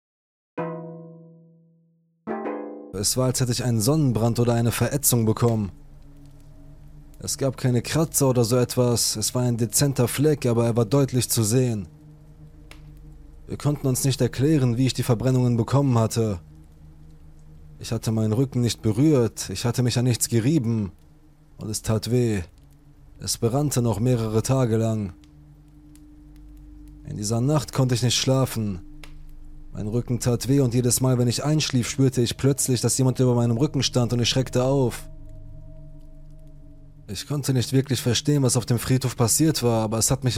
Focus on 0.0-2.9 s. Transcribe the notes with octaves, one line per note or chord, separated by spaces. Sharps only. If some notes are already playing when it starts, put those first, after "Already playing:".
E3 D#4 F4 B4
A3 D#4 F4 G4
D4 F4 G#4 B4 C5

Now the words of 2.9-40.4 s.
Es war, als hätte ich einen Sonnenbrand oder eine Verätzung bekommen. Es gab keine Kratzer oder so etwas, es war ein dezenter Fleck, aber er war deutlich zu sehen. Wir konnten uns nicht erklären, wie ich die Verbrennungen bekommen hatte. Ich hatte meinen Rücken nicht berührt, ich hatte mich an nichts gerieben und es tat weh. Es brannte noch mehrere Tage lang. In dieser Nacht konnte ich nicht schlafen. Mein Rücken tat weh und jedes Mal, wenn ich einschlief, spürte ich plötzlich, dass jemand über meinem Rücken stand und ich schreckte auf. Ich konnte nicht wirklich verstehen, was auf dem Friedhof passiert war, aber es hat mich